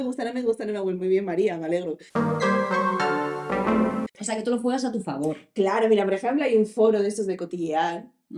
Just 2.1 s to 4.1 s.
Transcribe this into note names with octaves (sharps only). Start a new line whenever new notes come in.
G2 D#3 A#3
G3 G4 C5 G#6 B6 C7
F#3 C5 C#6
D3 F#4 A4 A5 F6
B1 G3
G#1 F2 A3 C4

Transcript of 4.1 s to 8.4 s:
O sea, que tú lo juegas a tu favor. Claro, mira, por ejemplo, hay un foro de estos de cotillear,